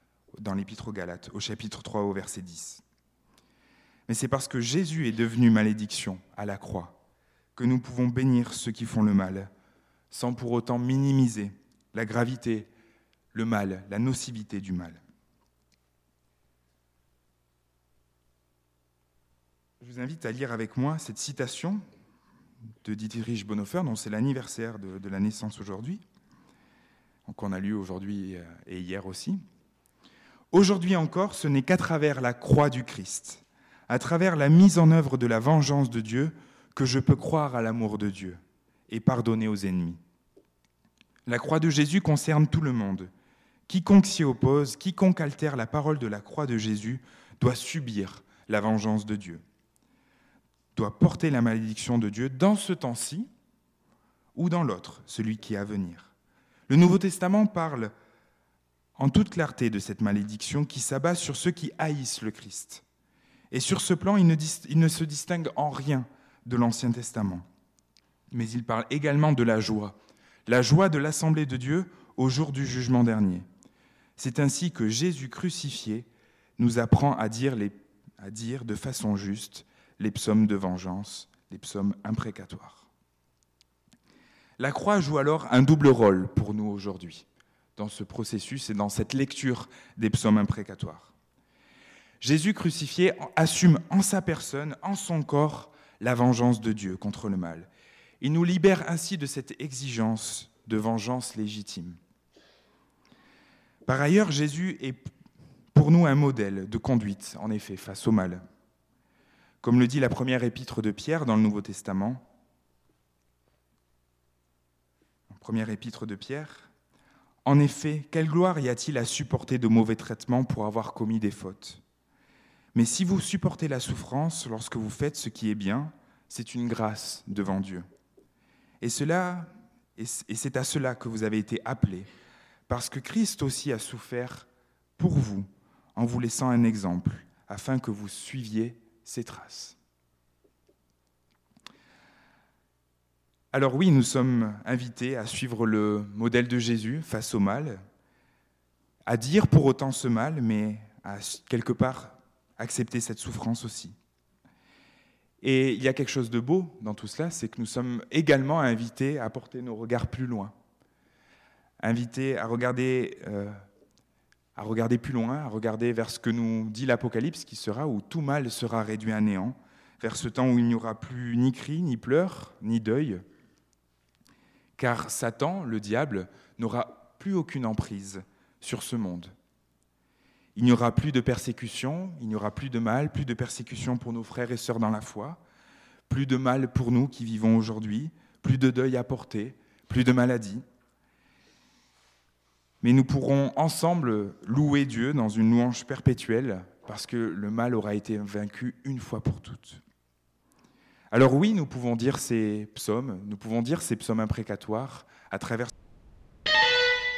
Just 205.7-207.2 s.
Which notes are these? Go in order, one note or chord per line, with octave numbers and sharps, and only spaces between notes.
D#5
A5
B4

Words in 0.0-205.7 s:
dans l'Épître aux Galates, au chapitre 3, au verset 10 mais c'est parce que Jésus est devenu malédiction à la croix que nous pouvons bénir ceux qui font le mal, sans pour autant minimiser la gravité, le mal, la nocivité du mal. Je vous invite à lire avec moi cette citation de Dietrich Bonhoeffer, dont c'est l'anniversaire de, de, la naissance aujourd'hui, qu'on a lu aujourd'hui et hier aussi. Aujourd'hui encore, ce n'est qu'à travers la croix du Christ à travers la mise en œuvre de la vengeance de Dieu, que je peux croire à l'amour de Dieu et pardonner aux ennemis. La croix de Jésus concerne tout le monde. Quiconque s'y oppose, quiconque altère la parole de la croix de Jésus, doit subir la vengeance de Dieu, doit porter la malédiction de Dieu dans ce temps-ci ou dans l'autre, celui qui est à venir. Le Nouveau Testament parle en toute clarté de cette malédiction qui s'abat sur ceux qui haïssent le Christ. Et sur ce plan, il ne, se distingue en rien de l'Ancien Testament. Mais il parle également de la joie, la joie de l'Assemblée de Dieu au jour du jugement dernier. C'est ainsi que Jésus crucifié nous apprend à dire, de façon juste les psaumes de vengeance, les psaumes imprécatoires. La croix joue alors un double rôle pour nous aujourd'hui, dans ce processus et dans cette lecture des psaumes imprécatoires. Jésus crucifié assume en sa personne, en son corps, la vengeance de Dieu contre le mal. Il nous libère ainsi de cette exigence de vengeance légitime. Par ailleurs, Jésus est pour nous un modèle de conduite, en effet, face au mal. Comme le dit la première épître de Pierre dans le Nouveau Testament, première épître de Pierre, En effet, quelle gloire y a-t-il à supporter de mauvais traitements pour avoir commis des fautes? Mais si vous supportez la souffrance lorsque vous faites ce qui est bien, c'est une grâce devant Dieu. Et cela, et c'est à cela que vous avez été appelés, parce que Christ aussi a souffert pour vous, en vous laissant un exemple, afin que vous suiviez ses traces. Alors oui, nous sommes invités à suivre le modèle de Jésus face au mal, à dire pour autant ce mal, mais à quelque part accepter cette souffrance aussi. Et il y a quelque chose de beau dans tout cela, c'est que nous sommes également invités à porter nos regards plus loin, invités à regarder, euh, à regarder plus loin, à regarder vers ce que nous dit l'Apocalypse qui sera où tout mal sera réduit à néant, vers ce temps où il n'y aura plus ni cri, ni pleurs, ni deuil, car Satan, le diable, n'aura plus aucune emprise sur ce monde. Il n'y aura plus de persécution, il n'y aura plus de mal, plus de persécution pour nos frères et sœurs dans la foi, plus de mal pour nous qui vivons aujourd'hui, plus de deuil à porter, plus de maladie. Mais nous pourrons ensemble louer Dieu dans une louange perpétuelle parce que le mal aura été vaincu une fois pour toutes. Alors oui, nous pouvons dire ces psaumes, nous pouvons dire ces psaumes imprécatoires à travers